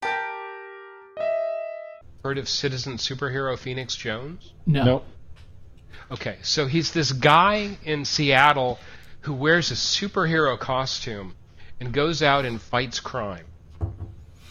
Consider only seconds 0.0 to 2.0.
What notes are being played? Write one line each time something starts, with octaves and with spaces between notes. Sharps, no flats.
G4 A#4 A5
D#5 E5